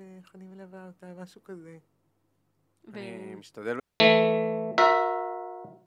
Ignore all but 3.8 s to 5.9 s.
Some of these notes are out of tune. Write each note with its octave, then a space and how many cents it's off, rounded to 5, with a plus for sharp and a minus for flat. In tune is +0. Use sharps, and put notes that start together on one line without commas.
E3 +0 A3 +0
F#4 -40 A#4 +5 E5 +0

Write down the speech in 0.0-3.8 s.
ואיך אני מלווה אותה, משהו כזה. אני משתדל